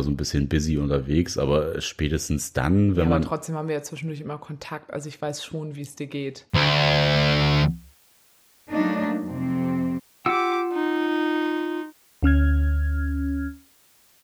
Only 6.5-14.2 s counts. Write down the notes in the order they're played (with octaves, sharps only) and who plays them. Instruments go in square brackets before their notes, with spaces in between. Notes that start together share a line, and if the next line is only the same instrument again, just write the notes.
[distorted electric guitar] D2
[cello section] F#3 A3 A#3 D4 D#4
F2 C3 C4
[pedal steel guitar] F4 F#5 E6 [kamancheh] G4 D6
[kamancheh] D#4
[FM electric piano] D2 C#4 F6 G#6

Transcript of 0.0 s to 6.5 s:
so ein bisschen busy unterwegs, aber spätestens dann, wenn ja, man. Aber trotzdem haben wir ja zwischendurch immer Kontakt, also ich weiß schon, wie es dir geht.